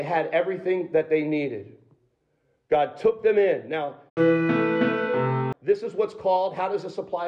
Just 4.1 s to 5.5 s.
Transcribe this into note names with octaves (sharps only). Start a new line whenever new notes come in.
E3 B4
A3
A3
C3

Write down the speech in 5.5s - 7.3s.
this is what's called, how does this apply